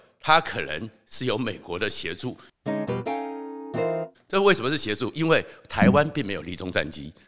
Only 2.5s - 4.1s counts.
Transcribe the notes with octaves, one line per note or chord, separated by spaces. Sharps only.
D3 G#3 C#4 D#4
F2 B2 G3 F4 G4 B4
C#4 D#4 A4 F5 G5 G#5
E3 C4 D#4 F4 A#4 C5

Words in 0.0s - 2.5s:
它可能是有美国的协助。